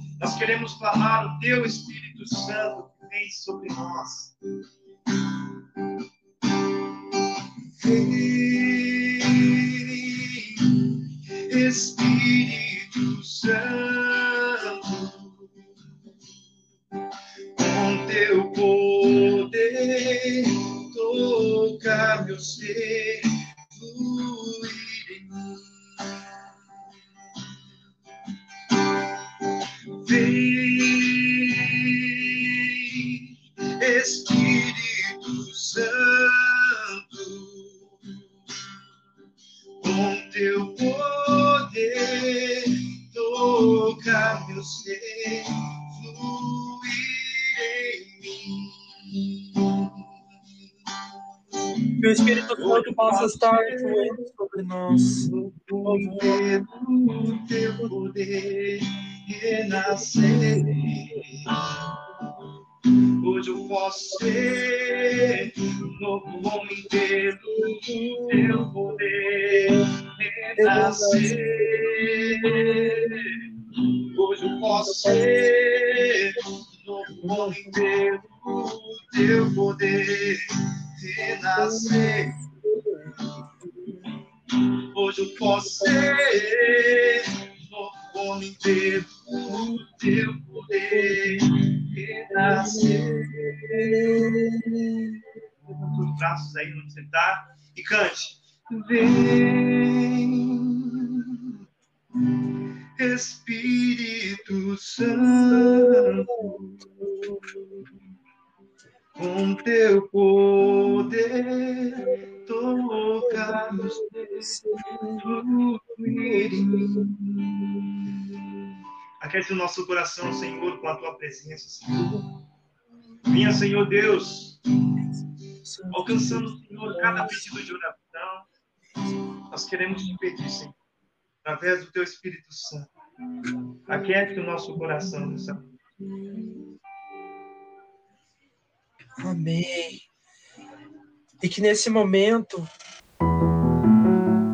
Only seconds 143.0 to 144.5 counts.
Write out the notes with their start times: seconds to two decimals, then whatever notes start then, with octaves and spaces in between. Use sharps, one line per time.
143.20 E2 B5
143.41 E2
143.63 B2
143.83 A2
144.05 F#3
144.26 A2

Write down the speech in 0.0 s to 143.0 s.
Nós queremos clamar o teu Espírito Santo que vem sobre nós. Vem, Espírito Santo, meu ser, Que o Espírito Santo possa estar sobre nós. O teu poder renascer. Hoje eu posso ser um novo homem pelo teu poder renascer. Hoje eu posso ser um novo homem pelo teu poder. Hoje eu posso ser novo homem pelo teu poder renascer. Levanta os braços aí onde você está e cante. Vem, Espírito Santo, com teu poder tocar nos teus Aquece o nosso coração, Senhor, com a tua presença, Senhor. Vinha, Senhor Deus, alcançando, Senhor, cada pedido de oração. Nós queremos te pedir, Senhor, através do teu Espírito Santo. Aquece o nosso coração nessa Amém. E que nesse momento